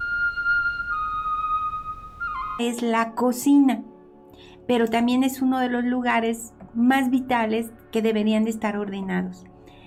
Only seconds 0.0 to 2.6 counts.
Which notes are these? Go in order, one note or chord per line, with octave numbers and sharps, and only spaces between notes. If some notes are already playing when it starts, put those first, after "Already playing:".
Already playing: F6
D#6
F6
D#6
C6
D#6